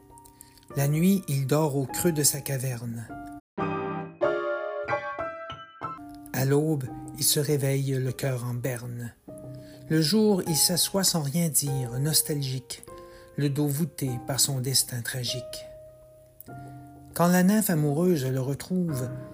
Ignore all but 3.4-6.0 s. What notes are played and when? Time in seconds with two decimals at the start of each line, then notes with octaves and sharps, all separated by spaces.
3.58 A1 G2 G5 D6 D#6 D#7
4.21 F4 G#4 D5 D#5 C#6 F6
4.88 D5 G#5 C#6 G6 B6 D7
5.19 E5 E6
5.50 F#7
5.81 C6 E6